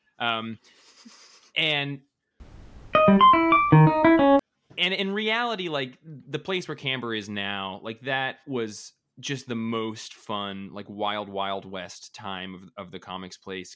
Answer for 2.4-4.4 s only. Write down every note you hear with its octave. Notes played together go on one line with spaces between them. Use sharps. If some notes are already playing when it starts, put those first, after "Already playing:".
D#5
G3
C6
E4
D6
D#3
D#4
E4
C#4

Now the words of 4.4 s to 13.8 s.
and in reality, like the place where Camber is now, like that was just the most fun, like wild, wild west time of, of the comics place.